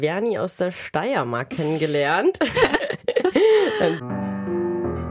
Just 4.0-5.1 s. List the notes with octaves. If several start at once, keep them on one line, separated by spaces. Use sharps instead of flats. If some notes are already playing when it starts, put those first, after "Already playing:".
Already playing: B2
G2
F3
E1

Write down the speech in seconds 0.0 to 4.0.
Werni aus der Steiermark kennengelernt. Ein